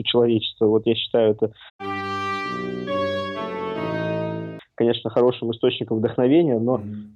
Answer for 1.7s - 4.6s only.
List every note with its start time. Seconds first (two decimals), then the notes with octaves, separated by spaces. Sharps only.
1.81 G2 G4
2.44 B1
2.88 G2 C#5
3.36 F#1 A3
3.76 A1 D#4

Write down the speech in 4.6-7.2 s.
конечно, хорошим источником вдохновения, но, mm-hmm.